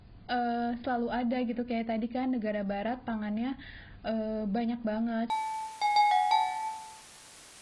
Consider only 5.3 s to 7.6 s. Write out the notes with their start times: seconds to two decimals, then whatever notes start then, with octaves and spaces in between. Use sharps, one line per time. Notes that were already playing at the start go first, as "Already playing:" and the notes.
Already playing: A5
5.82 G#5
5.96 G#5
6.11 F#5
6.31 A5